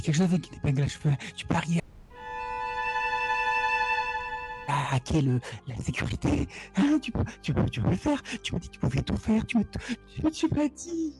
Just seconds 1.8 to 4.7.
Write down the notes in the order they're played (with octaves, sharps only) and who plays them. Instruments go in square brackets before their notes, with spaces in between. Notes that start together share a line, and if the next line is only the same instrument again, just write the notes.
[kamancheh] B4 A5